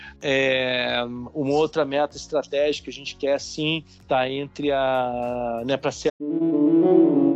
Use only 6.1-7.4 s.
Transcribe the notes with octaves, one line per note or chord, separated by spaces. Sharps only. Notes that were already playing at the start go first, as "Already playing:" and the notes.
D3
E3
E3
D3
E3
F#3
E3
D3
C#3